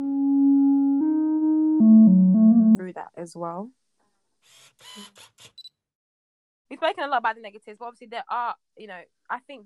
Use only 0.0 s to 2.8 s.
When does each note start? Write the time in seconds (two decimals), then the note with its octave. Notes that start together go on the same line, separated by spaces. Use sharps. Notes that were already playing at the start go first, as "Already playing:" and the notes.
Already playing: C#4
1.01 D#4
1.41 D#4
1.80 A3
2.07 F#3
2.34 A3
2.51 A#3
2.60 A3